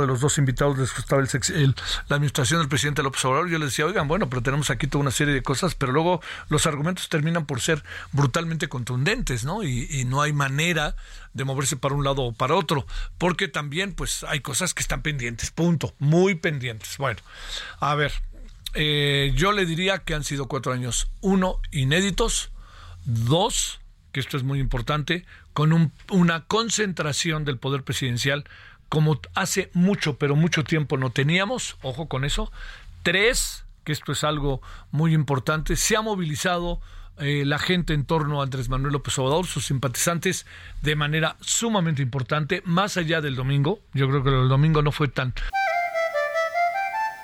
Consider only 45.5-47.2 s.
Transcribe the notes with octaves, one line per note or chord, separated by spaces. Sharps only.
G5
E5
F5
E5
D5
E5
F5
G5
A5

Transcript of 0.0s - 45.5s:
de los dos invitados les gustaba el, la administración del presidente López Obrador. Yo les decía, oigan, bueno, pero tenemos aquí toda una serie de cosas, pero luego los argumentos terminan por ser brutalmente contundentes, ¿no? Y, y no hay manera de moverse para un lado o para otro, porque también, pues, hay cosas que están pendientes, punto, muy pendientes. Bueno, a ver, eh, yo le diría que han sido cuatro años, uno, inéditos, dos, que esto es muy importante, con una concentración del poder presidencial como hace mucho, pero mucho tiempo no teníamos, ojo con eso. Tres, que esto es algo muy importante, se ha movilizado eh, la gente en torno a Andrés Manuel López Obrador, sus simpatizantes, de manera sumamente importante, más allá del domingo. Yo creo que el domingo no fue tan,